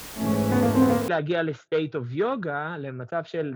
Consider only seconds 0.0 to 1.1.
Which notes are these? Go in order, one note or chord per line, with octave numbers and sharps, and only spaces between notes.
G#2 E3 A3 C#4
B3
A#3
C4
B3
A#3